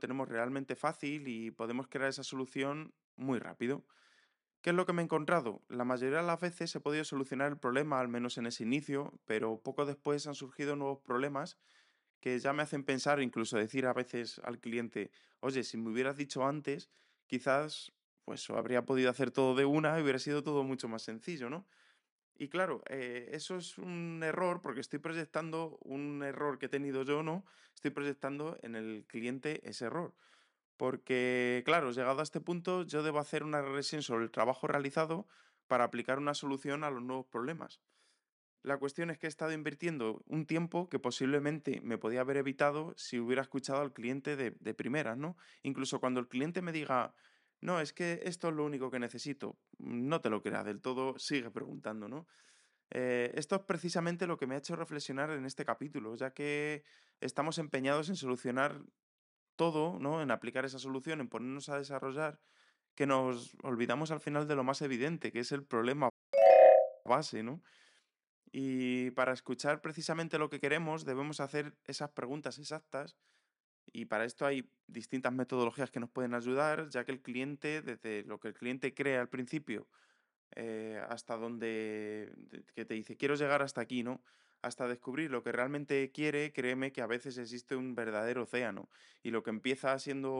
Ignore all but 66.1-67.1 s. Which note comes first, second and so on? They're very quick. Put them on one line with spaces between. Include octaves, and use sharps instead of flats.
C#5 E5 F#5 C5 D#5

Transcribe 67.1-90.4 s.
base, ¿no? Y para escuchar precisamente lo que queremos debemos hacer esas preguntas exactas y para esto hay distintas metodologías que nos pueden ayudar, ya que el cliente, desde lo que el cliente cree al principio, eh, hasta donde que te dice quiero llegar hasta aquí, ¿no? Hasta descubrir lo que realmente quiere, créeme que a veces existe un verdadero océano. Y lo que empieza siendo